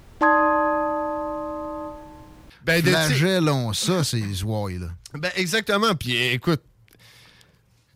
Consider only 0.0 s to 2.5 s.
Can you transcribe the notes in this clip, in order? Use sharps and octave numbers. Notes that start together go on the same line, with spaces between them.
D#4 D5 A5 C6 D#6 G#6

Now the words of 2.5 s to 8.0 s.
Ben, Flagellons ça, ces ouailles, là. Ben, exactement. Puis écoute,